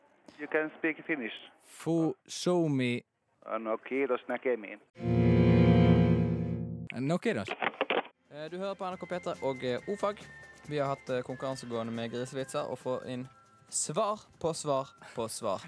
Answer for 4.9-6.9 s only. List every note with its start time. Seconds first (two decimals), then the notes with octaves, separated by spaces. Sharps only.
5.00 E2 A#2 F3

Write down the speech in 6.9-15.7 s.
no kiitos. Eh, Du hører på NRK P3 og O-fag. Vi har hatt konkurransegående med grisevitser og får inn svar på svar på svar.